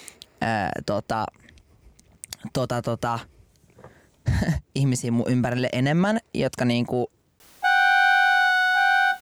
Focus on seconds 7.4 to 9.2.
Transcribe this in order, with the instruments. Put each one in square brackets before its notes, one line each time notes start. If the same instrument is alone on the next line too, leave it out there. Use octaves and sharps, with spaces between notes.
[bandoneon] F#5 [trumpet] G5
[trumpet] G5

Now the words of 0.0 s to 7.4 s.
ää, tota, tota, tota, ihmisiä mun ympärille enemmän, jotka niinku